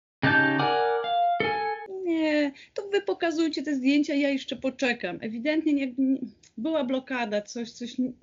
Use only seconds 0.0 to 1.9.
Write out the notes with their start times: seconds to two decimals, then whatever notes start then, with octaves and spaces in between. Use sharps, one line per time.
0.23 C#3 D#4 G4 A5 G6
0.59 A#4 D5 F#5 G#5 D6
1.04 F5
1.40 A4 G#5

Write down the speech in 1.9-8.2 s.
nie, to wy pokazujcie te zdjęcia, ja jeszcze poczekam. Ewidentnie nie, była blokada, coś, coś,